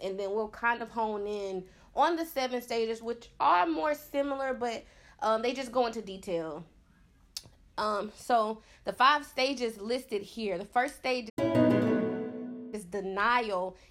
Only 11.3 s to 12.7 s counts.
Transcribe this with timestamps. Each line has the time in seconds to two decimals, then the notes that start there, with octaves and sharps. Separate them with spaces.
11.38 A2 C#4 E4
11.55 F#3 B3 D#4
11.70 F#3 G#3 B3
11.82 A3
11.87 F#3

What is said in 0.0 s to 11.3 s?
and then we'll kind of hone in on the seven stages, which are more similar, but um, they just go into detail. Um, so the five stages listed here. The first stage